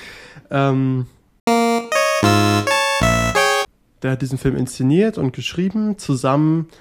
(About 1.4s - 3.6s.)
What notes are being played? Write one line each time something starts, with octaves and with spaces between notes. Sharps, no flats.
A#3
C#5 D#5
G#2 F4 E6
C#5 A5
A#1 E5
G#4 C#5 G5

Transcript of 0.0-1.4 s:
ähm,